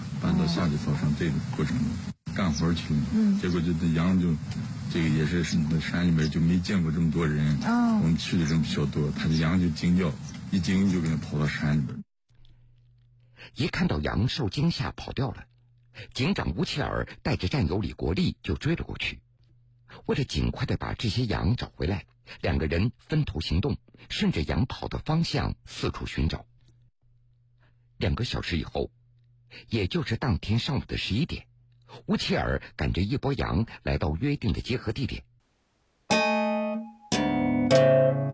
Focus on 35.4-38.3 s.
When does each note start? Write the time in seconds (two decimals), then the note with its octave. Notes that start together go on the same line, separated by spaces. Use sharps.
36.11 A3 D#5 G#5
37.12 D2 G#2 B3
37.71 A2 C#3 C5 E5